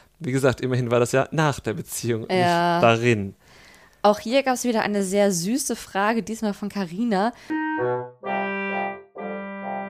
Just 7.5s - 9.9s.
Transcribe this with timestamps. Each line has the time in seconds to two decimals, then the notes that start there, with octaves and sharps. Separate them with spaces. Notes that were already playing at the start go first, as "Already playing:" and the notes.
Already playing: D#4
7.78 B2
8.23 F2 C3 F3 G3 G4
8.69 F2 C3 F3
9.16 F2 D3 F3 G3 G4
9.62 F2 C3 F3